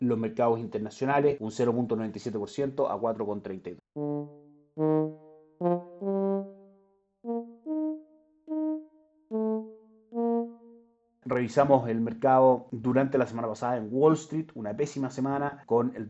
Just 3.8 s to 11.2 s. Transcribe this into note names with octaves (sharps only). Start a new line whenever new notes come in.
D3
D#3
F3
G3
A#3
D#4
D#4
A3
A#3